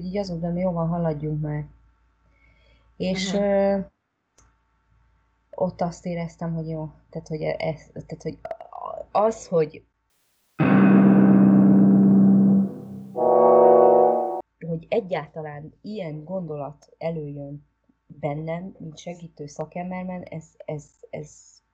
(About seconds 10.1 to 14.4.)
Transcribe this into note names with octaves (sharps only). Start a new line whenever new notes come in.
G2 C3 D#3
A#2 E3 D#4 F#4